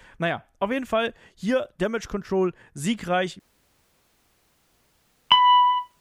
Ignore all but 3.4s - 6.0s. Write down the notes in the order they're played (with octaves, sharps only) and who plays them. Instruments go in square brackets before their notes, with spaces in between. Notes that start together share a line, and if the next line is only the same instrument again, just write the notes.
[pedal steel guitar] B5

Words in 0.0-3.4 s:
Naja, auf jeden Fall hier Damage Control siegreich.